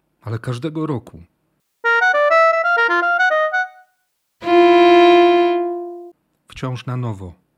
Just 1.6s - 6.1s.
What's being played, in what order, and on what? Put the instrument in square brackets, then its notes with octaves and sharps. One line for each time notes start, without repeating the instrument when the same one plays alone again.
[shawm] A#4
F#5
D5
E5
E5
F5
A#4
F4
F5
F#5
D#5
F#5
[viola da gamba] E4 F4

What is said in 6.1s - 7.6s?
wciąż na nowo,